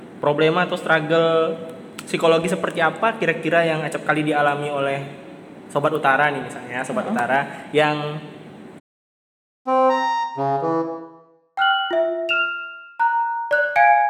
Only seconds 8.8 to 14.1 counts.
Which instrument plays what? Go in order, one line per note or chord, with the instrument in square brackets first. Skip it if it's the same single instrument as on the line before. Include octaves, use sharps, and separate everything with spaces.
[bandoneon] C4
A#5
C#3
E3
[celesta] G5 F6 F#6 F#7
F4 E5
F6 E7 F7
A#5 F#6
D5 F#6
F5 G#5 G#6 C#7 D7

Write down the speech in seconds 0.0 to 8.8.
problema atau struggle psikologi seperti apa kira-kira yang acap kali dialami oleh sobat utara nih misalnya, sobat Mm-mm. utara yang